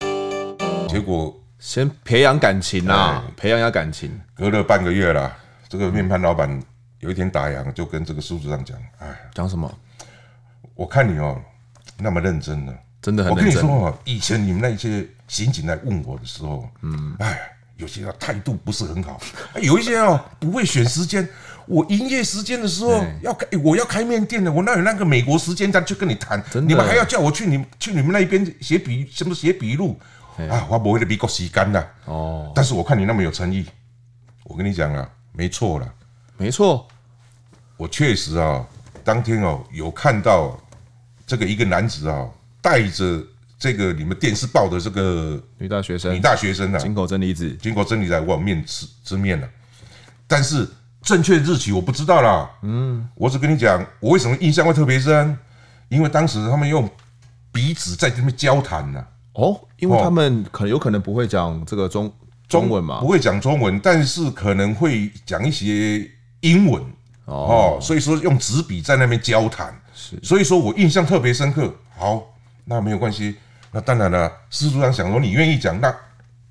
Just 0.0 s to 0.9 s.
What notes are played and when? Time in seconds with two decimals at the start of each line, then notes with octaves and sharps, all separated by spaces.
0.01 G2 D3 G3 D5
0.31 D5
0.60 F2 D#3 G3 D5